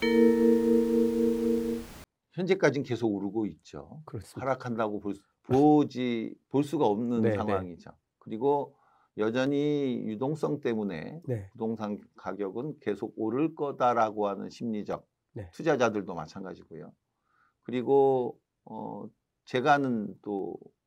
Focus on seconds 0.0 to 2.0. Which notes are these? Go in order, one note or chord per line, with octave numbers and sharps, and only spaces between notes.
A#3 E4 A4 A#4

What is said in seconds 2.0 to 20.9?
현재까지는 계속 오르고 있죠. 그렇습니다. 하락한다고 볼, 수- 보지 볼 수가 없는 네, 네. 상황이죠. 그리고 여전히 유동성 때문에 네, 부동산 가격은 계속 오를 거다라고 하는 심리적 네. 투자자들도 마찬가지고요. 그리고 어 제가 아는 또